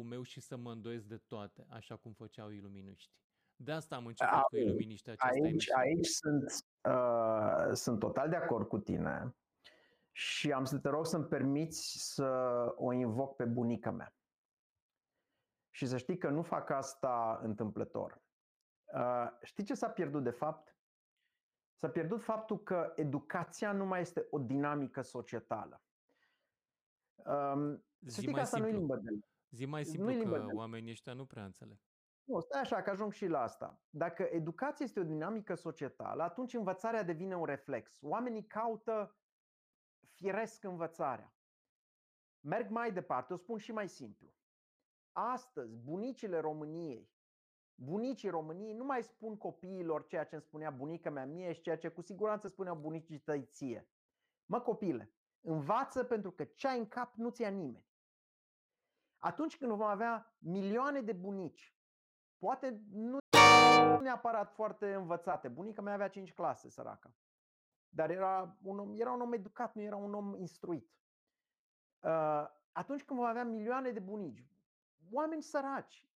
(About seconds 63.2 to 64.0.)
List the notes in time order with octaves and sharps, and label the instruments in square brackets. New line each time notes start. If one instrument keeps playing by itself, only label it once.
[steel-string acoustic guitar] G#2 D#3 B3 [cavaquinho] C#5 A#5 D#6 [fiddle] D5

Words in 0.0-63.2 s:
meu și să mă îndoiesc de toate, așa cum făceau iluminiști. De asta am început aici, cu iluminiști această aici, aici sunt, uh, sunt total de acord cu tine și am să te rog să-mi permiți să o invoc pe bunica mea. Și să știi că nu fac asta întâmplător. Uh, știi ce s-a pierdut de fapt? S-a pierdut faptul că educația nu mai este o dinamică societală. Um, să știi că asta nu e limbă de Zi mai simplu nu că oamenii ăștia nu prea înțeleg. Nu, stai așa, că ajung și la asta. Dacă educația este o dinamică societală, atunci învățarea devine un reflex. Oamenii caută firesc învățarea. Merg mai departe, o spun și mai simplu. Astăzi, bunicile României, bunicii României nu mai spun copiilor ceea ce îmi spunea bunica mea mie și ceea ce cu siguranță spuneau bunicii tăi ție. Mă copile, învață pentru că ce ai în cap nu ți ia nimeni. Atunci când vom avea milioane de bunici, poate nu